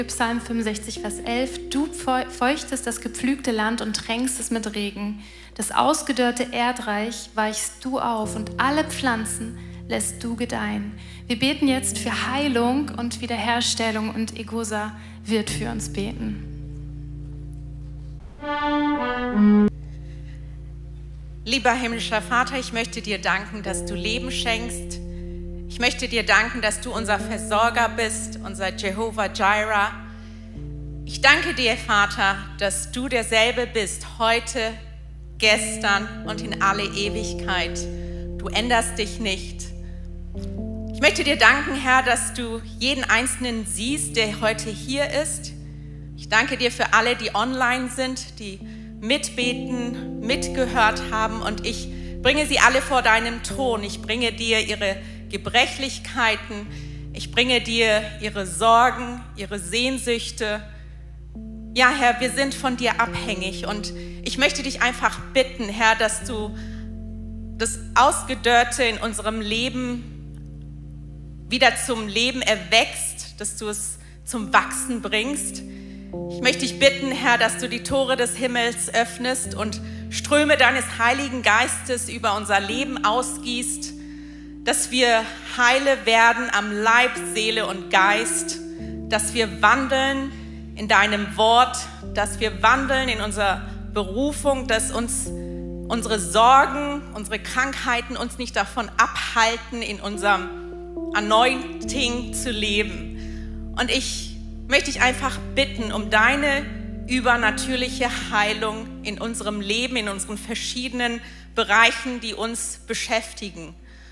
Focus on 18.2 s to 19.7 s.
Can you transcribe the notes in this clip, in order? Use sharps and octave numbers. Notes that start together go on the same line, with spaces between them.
D4
B3
G#3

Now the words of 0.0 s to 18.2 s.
Psalm 65, Vers 11. Du feuchtest das gepflügte Land und tränkst es mit Regen. Das ausgedörrte Erdreich weichst du auf und alle Pflanzen lässt du gedeihen. Wir beten jetzt für Heilung und Wiederherstellung und Egosa wird für uns beten.